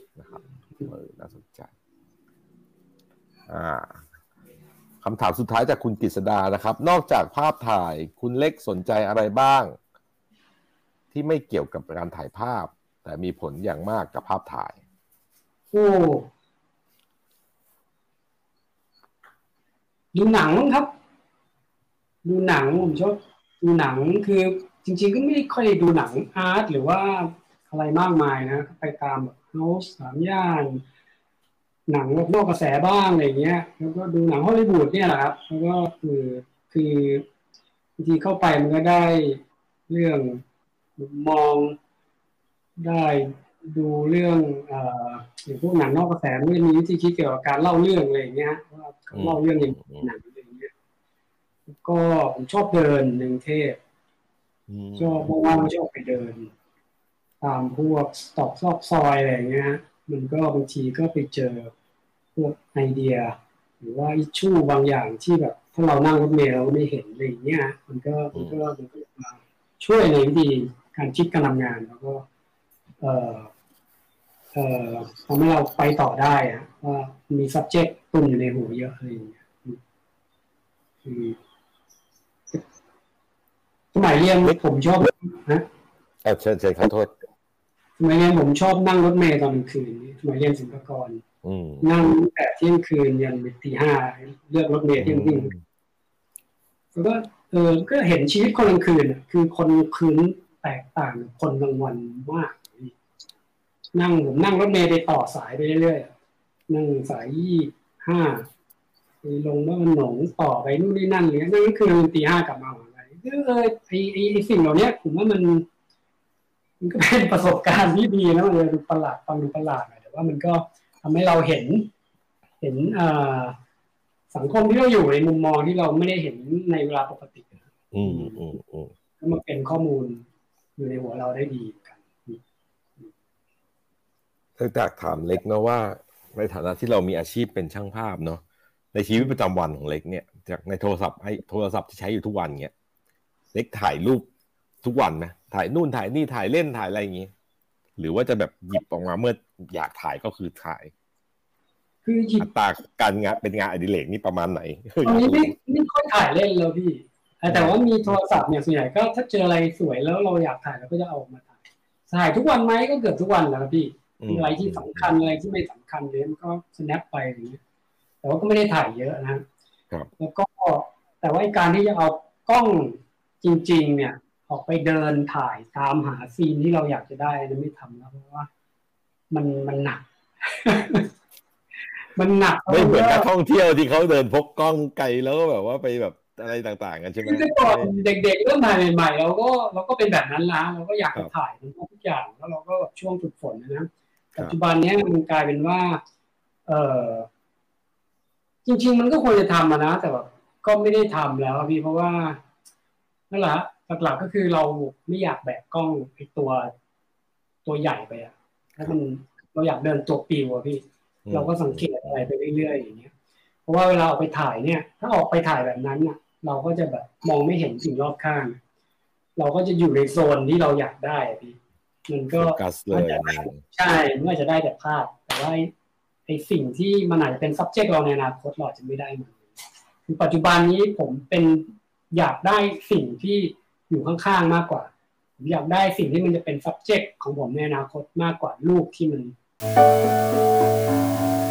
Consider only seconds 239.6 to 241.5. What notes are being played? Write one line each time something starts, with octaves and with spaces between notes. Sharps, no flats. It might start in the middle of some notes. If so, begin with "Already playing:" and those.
Already playing: A2
A3 D5 F#5
A3
A3
A2
F#2
F#2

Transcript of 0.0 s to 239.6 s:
นะครับเออน่าสนใจอ่าคำถามสุดท้ายจากคุณกฤษดานะครับ นอกจากภาพถ่ายคุณเล็กสนใจอะไรบ้างที่ไม่เกี่ยวกับการถ่ายภาพแต่มีผลอย่างมากกับภาพถ่ายโอ้ดูหนังครับดูหนังผมชอบดูหนังคือจริง ๆ ก็ไม่ค่อยดูหนังอาร์ตหรือว่าอะไรมากมายนะไปตามแบบเฮาส์สามย่านหนังนอกกระแสบ้างอะไรเงี้ย แล้วก็ดูหนังฮอลลีวูดเนี่ยแหละครับแล้วก็คือคือบางทีเข้าไปมันก็ได้เรื่องมองได้ดูเรื่องเอ่ออย่างพวกหนังนอกกระแสมันมีวิธีคิดเกี่ยวกับการเล่าเรื่องอะไรอย่างเงี้ยว่าเล่าเรื่องอย่างหนังอะไรอย่างเงี้ยก็ผมชอบเดินในกรุงเทพชอบว่างๆชอบไปเดินตามพวกสตอกซอกซอยอะไรเงี้ยมันก็บางทีก็ไปเจอพวกไอเดียหรือว่าอิชชูบางอย่างที่แบบ ถ้าเรานั่งรถเมล์เราไม่เห็นอะไรอย่างเงี้ย มันก็มันก็มันก็มาช่วยในวิธีการคิดการทำงานแล้วก็เอ่อเอ่อทำให้เราไปต่อได้อะว่า มี subject ตุนอยู่ในหัวเยอะอะไรอย่างเงี้ย คือสมัยเรียนผมชอบนะเออเชิญเชิญขอโทษสมัยเรียนผมชอบนั่งรถเมล์ตอนกลางคืนสมัยเรียนศิลปากรนั่งแต่เที่ยงคืนยันตีห้าเลือกรถเมล์เที่ยงคืนแล้วก็เออก็เห็นชีวิตคนกลางคืนคือคนคืนแตกต่างคนกลางวันมากนั่งผมนั่งรถเมล์ไปต่อสายไปเรื่อยๆนั่งสายยี่ห้าไปลงว่ามันหนงต่อไปนู่นนี่นั่นเลยนั่นก็คือตีห้ากลับมาอะไรเออไอไอไอสิ่งเหล่านี้ผมว่ามันมันก็เป็นประสบการณ์ที่ดีนะมันดูประหลาดฟังดูประหลาดหน่อยแต่ว่ามันก็ทำให้เราเห็นเห็นอ่าสังคมที่เราอยู่ในมุมมองที่เราไม่ได้เห็นในเวลาปกติอืมอืมอืมก็มาเป็นข้อมูลอยู่ในหัวเราได้ดีกันถ้าจากถามเล็กเนาะว่าในฐานะที่เรามีอาชีพเป็นช่างภาพเนาะในชีวิตประจำวันของเล็กเนี่ย จากในโทรศัพท์ไอ้โทรศัพท์ที่ใช้อยู่ทุกวันเงี้ยเล็กถ่ายรูปทุกวันไหม ถ่ายนู่นถ่ายนี่ถ่ายเล่นถ่ายอะไรอย่างงี้หรือว่าจะแบบหยิบออกมาเมื่ออยากถ่ายก็คือถ่ายคือหยิบอัตราการงานเป็นงานอดิเรกนี่ประมาณไหนตอนนี้ไม่ไม่ค่อยถ่ายเล่นแล้วพี่แต่ว่ามีโทรศัพท์เนี่ยส่วนใหญ่ก็ถ้าเจออะไรสวยแล้วเราอยากถ่ายเราก็จะเอามาถ่ายถ่ายทุกวันไหมก็เกือบทุกวันแหล้วครับพี่ อืมมีอะไรที่สำคัญอะไรที่ไม่สำคัญเลยมันก็ snap ไปอย่างเงี้ย แต่ว่าก็ไม่ได้ถ่ายเยอะนะครับแล้วก็แต่ว่าไอ้การที่จะเอากล้องจริง ๆ เนี่ยออกไปเดินถ่ายตามหาซีนที่เราอยากจะได้นะไม่ทำแล้วเพราะว่ามันมันหนักมันหนักไม่เหมือนนักพราะว่าท่องเที่ยวที่เขาเดินพกกล้องไกลแล้วก็แบบว่าไปแบบอะไรต่างๆ กันใช่ไหมคือแต่ก่อนเด็กๆเริ่มถ่ายใหม่ๆเราก็เราก็เป็นแบบนั้นละเราก็อยากครัจะบถ่ายมันทุกอย่างแล้วเราก็แบบช่วงฝึกฝนนะนะครับปัจจุบันเนี้ยมันกลายเป็นว่าเออจริง ๆ มันก็ควรจะทำอะนะแต่แบบก็ไม่ได้ทำแล้วอะพี่เพราะว่านั่นแหละหลักๆก็คือเราไม่อยากแบกกล้องไอตัวตัวใหญ่ไปอะแล้วมันเราอยากเดินตัวปิวอะพี่อืมเราก็สังเกตอะไรไปเรื่อยๆอย่างเงี้ยเพราะว่าเวลาออกไปถ่ายเนี่ย ถ้าออกไปถ่ายแบบนั้นน่ะเราก็จะแบบมองไม่เห็นสิ่งรอบข้างเราก็จะอยู่ในโซนที่เราอยากได้อะพี่มันก็โฟกัสเลยใช่มันอาจจะได้แต่ภาพ แต่ว่าไอ้ ไอ้สิ่งที่มันอาจจะเป็น subject เราในอนาคตเราอาจจะไม่ได้มัน คือปัจจุบันนี้ผมเป็นอยากได้สิ่งที่อยู่ข้างๆมากกว่า ผมอยากได้สิ่งที่มันจะเป็น subject ของผมในอนาคตมากกว่ารูปที่มัน